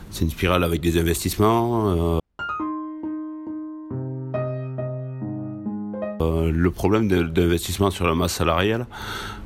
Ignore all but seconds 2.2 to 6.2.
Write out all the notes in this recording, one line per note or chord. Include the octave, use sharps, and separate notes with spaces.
F6
D#6
D#4 C6
D#4
D#4
C3
C3 D#5
C3 D#5
G#2
G#3
C5
D#5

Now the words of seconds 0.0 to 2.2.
C'est une spirale avec des investissements.